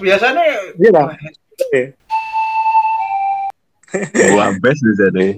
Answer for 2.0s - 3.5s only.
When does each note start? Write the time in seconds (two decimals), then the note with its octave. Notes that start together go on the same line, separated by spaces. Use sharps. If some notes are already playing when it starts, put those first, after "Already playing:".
2.10 A5
2.98 G5